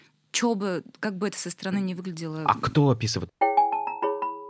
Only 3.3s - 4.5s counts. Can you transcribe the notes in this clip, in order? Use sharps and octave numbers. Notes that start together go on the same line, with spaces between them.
E4 G#4 C#5 G5
G#5
A5
A#5
E4 G#4 C#5 B5
B5